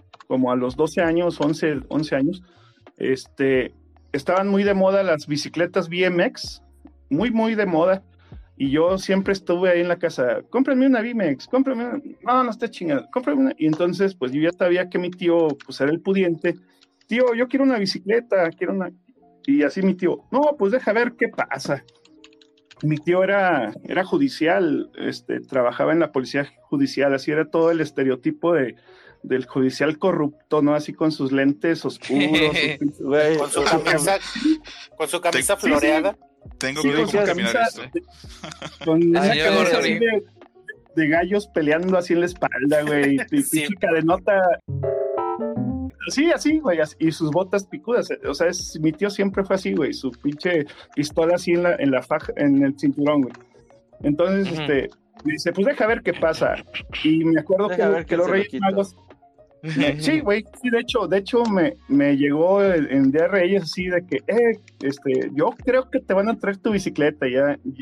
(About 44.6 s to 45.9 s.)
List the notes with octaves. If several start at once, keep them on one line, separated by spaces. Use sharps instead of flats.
G2 C#3
G4 G#4 C#5 D#5 E5
F4 A4 G5 A#5 B5 E6
A#3 A4 D5
B2 G#3 B3 C4
E2 C4